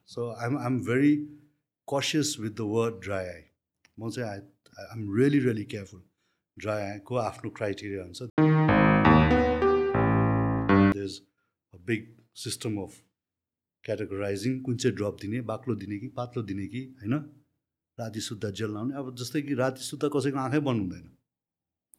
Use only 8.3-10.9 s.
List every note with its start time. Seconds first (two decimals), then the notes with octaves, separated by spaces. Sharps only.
8.38 D#3
8.68 G#1
9.05 D#2
9.31 B3
9.62 G4
9.94 A1
10.69 G2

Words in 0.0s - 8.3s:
So I'm I'm very cautious with the word dry eye. म चाहिँ I, I'm really really careful. Dry eye को आफ्नो criteria हुन्छ.